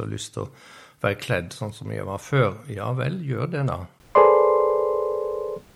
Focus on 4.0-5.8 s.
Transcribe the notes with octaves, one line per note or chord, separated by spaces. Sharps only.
G#4 A4 B4 C5 D5 C6